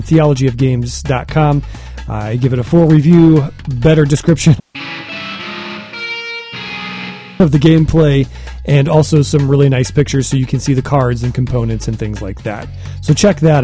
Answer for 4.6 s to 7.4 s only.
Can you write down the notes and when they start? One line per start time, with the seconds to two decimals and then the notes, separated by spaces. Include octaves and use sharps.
4.76 C#3 E3
5.09 G2 E5
5.40 F3 G#3
5.94 A#4
6.53 B1 G#4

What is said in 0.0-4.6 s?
theologyofgames.com. I give it a full review, better description